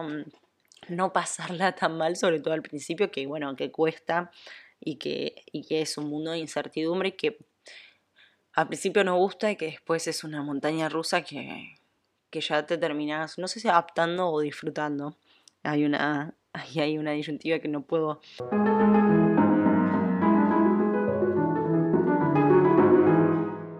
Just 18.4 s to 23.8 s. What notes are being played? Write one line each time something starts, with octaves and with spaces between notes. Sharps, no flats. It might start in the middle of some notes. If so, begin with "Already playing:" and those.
Already playing: B2
G#3 G#4
A4
G#3 A4
G#4
E3
G#2
F#2
F#2
G#3 E4
D4
G#3 E4
F#4
G#3 G#4
B4
B2 C#5
F#4
E3 D4
A4
E3
G#4
F#2 F#4
D4
D3 E4
G#4
F#3 F#4
E4
G#2 F#4
F#4
E3 G#4